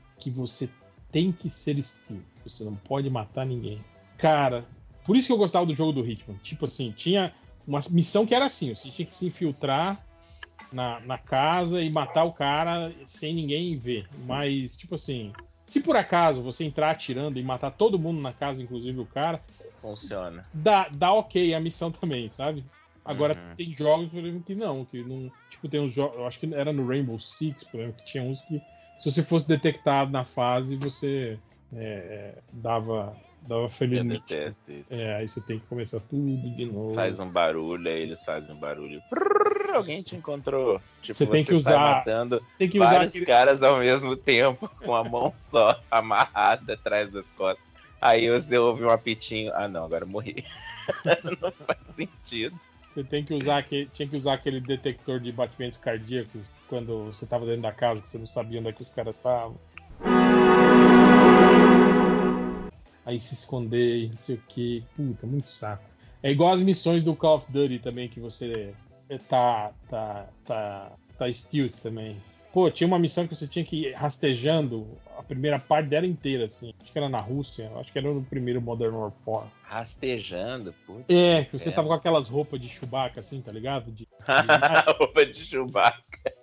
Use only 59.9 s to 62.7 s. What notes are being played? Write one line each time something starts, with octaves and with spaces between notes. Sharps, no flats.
D#3 F#3 G#3 B3 F#4 G#4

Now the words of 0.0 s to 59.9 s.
que você tem que ser Steel. Você não pode matar ninguém. Cara, por isso que eu gostava do jogo do Hitman. Tipo assim, tinha uma missão que era assim: você tinha que se infiltrar na, na casa e matar o cara sem ninguém ver. Mas, tipo assim, se por acaso você entrar atirando e matar todo mundo na casa, inclusive o cara, Funciona. dá, dá ok a missão também, sabe? Agora Uhum. tem jogos, por exemplo, que não, que não. Tipo, tem uns jogos. Eu acho que era no Rainbow Six, por exemplo, que tinha uns que, se você fosse detectado na fase, você é, é, dava, dava Eu felizmente. detesto isso. É, aí você tem que começar tudo de novo. Faz um barulho, aí eles fazem um barulho. Prrr, alguém te encontrou. Tipo, Você tem que usar- matando tem que usar vários aquele- caras ao mesmo tempo, com a mão só, amarrada atrás das costas. Aí você ouve um apitinho. Ah, não, agora morri. não faz sentido. Você tem que usar aquele, tinha que usar aquele detector de batimentos cardíacos quando você tava dentro da casa, que você não sabia onde é que os caras estavam.